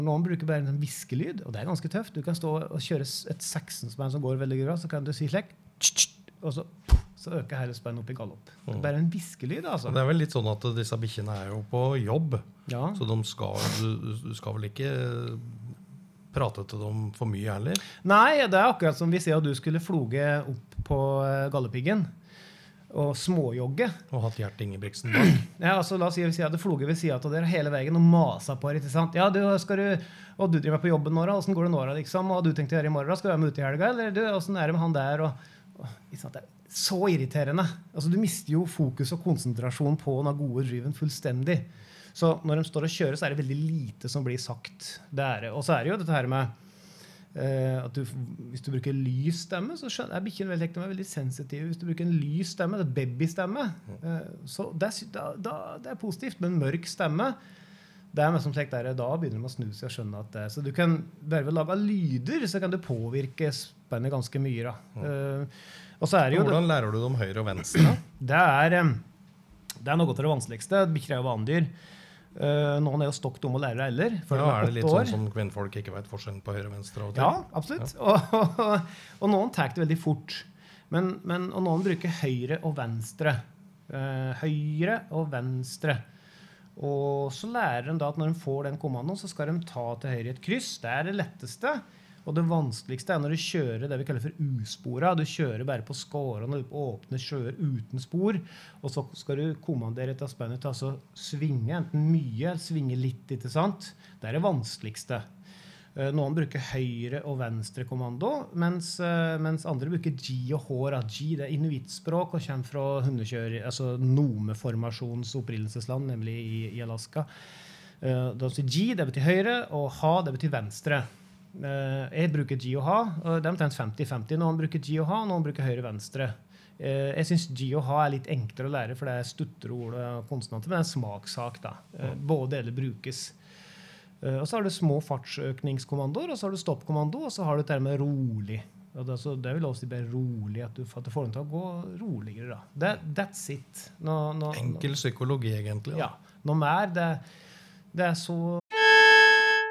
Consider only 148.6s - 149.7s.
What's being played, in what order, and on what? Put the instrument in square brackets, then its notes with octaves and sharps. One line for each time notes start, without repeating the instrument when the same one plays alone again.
[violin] A4 G#6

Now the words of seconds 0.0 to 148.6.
Noen bruker bare en sånn viskelyd, og det er ganske tøft. Du kan stå og kjøre et seksenspann som går veldig bra, så kan du si slik, og så så øker hele opp i galopp. Det er bare en hviskelyd. altså. Det er vel litt sånn at disse bikkjene er jo på jobb, ja. så de skal, du, du, skal vel ikke prate til dem for mye heller? Nei, det er akkurat som vi sier at du skulle floge opp på gallepiggen og småjogge. Og hatt Gjert Ingebrigtsen bak? Ja, altså, la oss si at jeg hadde floget ved sida av dere hele veien og masa på dere. ikke sant? Ja, du, skal du, og du driver på jobben nå, åssen går det nå? Liksom? Og du tenkte å gjøre i morgen? Skal du være med ute i helga? Eller du, åssen er det med han der? Og, og, det er så irriterende. Altså, du mister jo fokus og konsentrasjon på den gode driven fullstendig. Så når de står og kjører, så er det veldig lite som blir sagt. Er, og så er det jo dette her med eh, at du, Hvis du bruker lys stemme, så skjønner, er bikkjene veldig, er veldig sensitive. Hvis du bruker en lys stemme, det er babystemme, eh, så det er, da, det er positivt. Men mørk stemme det er mest som sagt der, Da begynner de å snu seg og skjønne at det, Så du kan bare ved å lage lyder så kan du påvirke spennet ganske mye. da. Eh, og så er det jo Hvordan lærer du dem høyre og venstre? det er, det er noe av det vanskeligste. Bikkjer er jo vanedyr. Uh, noen er jo stokk dumme å lære heller. Ja, de er det litt år. sånn som kvinnfolk ikke vet forskjellen på høyre og venstre? og? Ja, absolutt. Og, og noen tar det veldig fort. Men, men, og noen bruker høyre og venstre. Uh, høyre og venstre. Og så lærer de da at når de får den kommandoen, så skal de ta til høyre i et kryss. Det er det letteste. Og det vanskeligste er når du kjører det vi kaller for uspora. Du kjører bare på skårene og åpne sjøer uten spor. Og så skal du kommandere et av spennet til å svinge, enten mye eller svinge litt. ikke sant? Det er det vanskeligste. Eh, Noen bruker høyre- og venstrekommando, mens, eh, mens andre bruker G og H. G det er inuittspråk og kommer fra hundekjør, altså nomeformasjonens opprinnelsesland, nemlig i, i Alaska. Eh, G det betyr høyre, og H det betyr venstre. Eh, Jeg bruker G og H. og Det er omtrent 50-50. Noen bruker G og H, noen bruker høyre-venstre. Eh, Jeg syns H er litt enklere å lære, for det er stutterord og konsonanter. Men det er en smakssak. da. Eh, Både deler brukes. Og så har du små fartsøkningskommandoer, og så har du stoppkommando, og så har du dette med rolig. Og det, så det vil også si bare rolig, at du, at du får dem til å gå roligere. da. That, that's it. Nå, nå, Enkel psykologi, egentlig. ja. Noe mer. Det, det, er så,